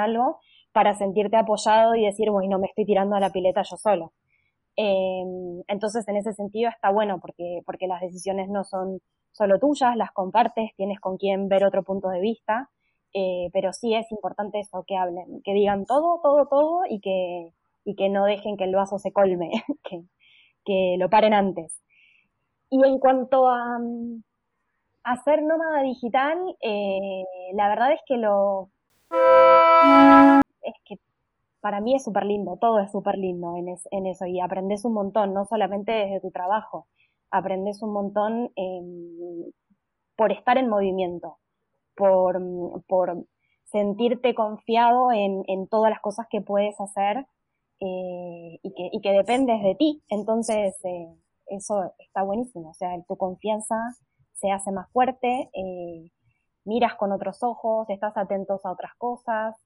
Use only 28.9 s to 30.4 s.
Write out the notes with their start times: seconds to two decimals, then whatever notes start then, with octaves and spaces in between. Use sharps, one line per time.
29.13 E4 C5
29.82 C#4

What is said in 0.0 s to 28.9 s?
algo, para sentirte apoyado y decir, bueno, me estoy tirando a la pileta yo solo. Eh, entonces, en ese sentido está bueno porque, porque las decisiones no son solo tuyas, las compartes, tienes con quien ver otro punto de vista, eh, pero sí es importante eso, que hablen, que digan todo, todo, todo y que, y que no dejen que el vaso se colme, que, que lo paren antes. Y en cuanto a, hacer nómada digital, eh, la verdad es que lo,